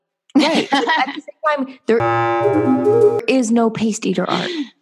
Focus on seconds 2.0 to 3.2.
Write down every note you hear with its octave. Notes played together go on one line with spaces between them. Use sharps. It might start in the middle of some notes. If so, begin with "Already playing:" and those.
Already playing: A#2
C3 G#4
G#2 D#4
A#2
C4
A#2
G#4
A#4
G#4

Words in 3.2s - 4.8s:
is no paste eater art